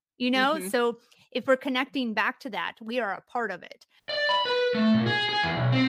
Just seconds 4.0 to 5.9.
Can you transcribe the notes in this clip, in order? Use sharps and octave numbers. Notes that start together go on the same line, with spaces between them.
D5
B5
B4
A3
A#2
G#4
G#4
E2
B1
C4